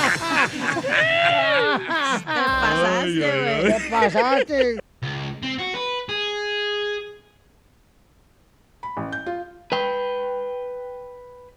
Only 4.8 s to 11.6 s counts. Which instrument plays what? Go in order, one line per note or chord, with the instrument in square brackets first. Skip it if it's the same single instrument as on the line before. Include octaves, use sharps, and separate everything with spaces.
[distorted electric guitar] C#2
C4
F#4
B4
G#4
[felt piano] B5
A1
G6
F4
[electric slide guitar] B4 G5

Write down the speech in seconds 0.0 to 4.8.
ay, ay. ¿Qué pasaste?